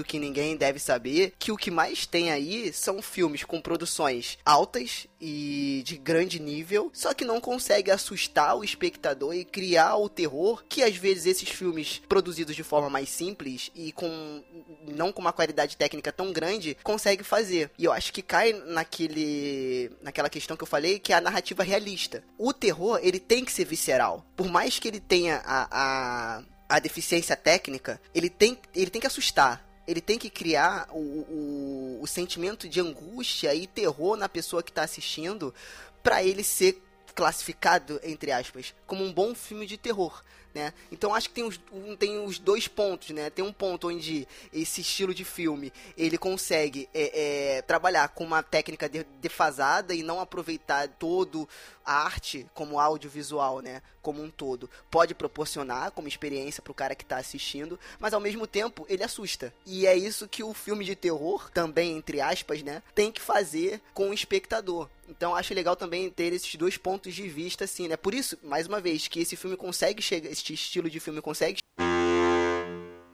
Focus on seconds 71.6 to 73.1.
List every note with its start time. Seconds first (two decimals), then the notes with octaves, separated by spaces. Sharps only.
71.79 F2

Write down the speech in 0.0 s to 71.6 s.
que ninguém deve saber que o que mais tem aí são filmes com produções altas e de grande nível, só que não consegue assustar o espectador e criar o terror que às vezes esses filmes produzidos de forma mais simples e com não com uma qualidade técnica tão grande consegue fazer. E eu acho que cai naquele naquela questão que eu falei, que é a narrativa realista. O terror, ele tem que ser visceral. Por mais que ele tenha a, a, a deficiência técnica, ele tem, ele tem que assustar. Ele tem que criar o, o, o sentimento de angústia e terror na pessoa que está assistindo para ele ser classificado, entre aspas, como um bom filme de terror, né? Então acho que tem os, um, tem os dois pontos, né? Tem um ponto onde esse estilo de filme ele consegue é, é, trabalhar com uma técnica de, defasada e não aproveitar todo a arte como audiovisual, né? Como um todo. Pode proporcionar como experiência para o cara que está assistindo, mas ao mesmo tempo ele assusta. E é isso que o filme de terror, também entre aspas, né? Tem que fazer com o espectador. Então acho legal também ter esses dois pontos de vista, assim, né? Por isso, mais uma vez, que esse filme consegue chegar, este estilo de filme consegue